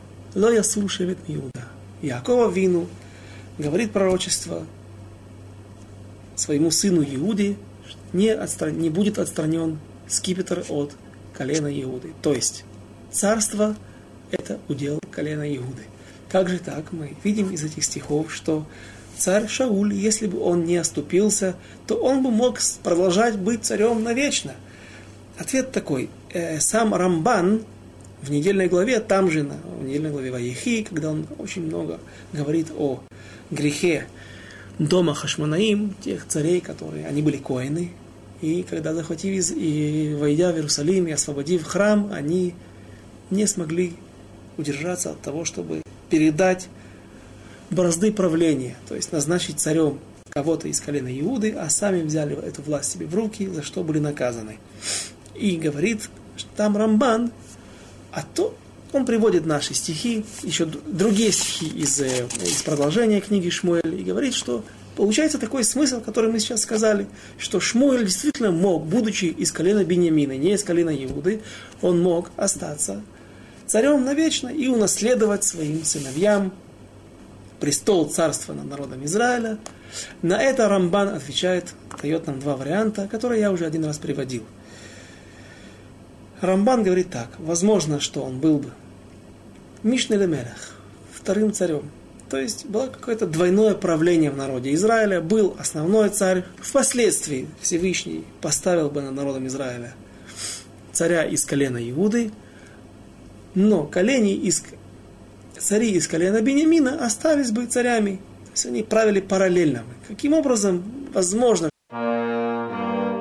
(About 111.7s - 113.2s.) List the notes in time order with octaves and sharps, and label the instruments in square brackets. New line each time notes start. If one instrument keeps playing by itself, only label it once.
[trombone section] A#2 [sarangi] A#3
[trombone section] G2 [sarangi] A#3